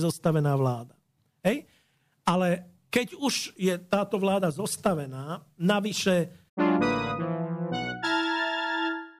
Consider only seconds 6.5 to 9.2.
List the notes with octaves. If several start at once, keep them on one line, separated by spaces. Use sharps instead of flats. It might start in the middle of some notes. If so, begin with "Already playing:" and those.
F#3 G#3 D4 F4
A1 D3 A#3 B4 D#6
E3 F3
B1 F#5 F#6
E4 A5 A#5 F6 G#6 A6